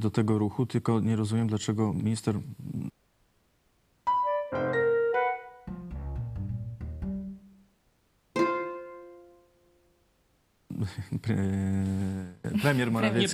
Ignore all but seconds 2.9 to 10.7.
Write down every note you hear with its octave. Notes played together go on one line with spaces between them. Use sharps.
B5
D5
F1 G#2 C5 G5
A#4 A#6
B4 F#5
F3
C#2
A#2
G2
A#2
D#2
G3
F4 C5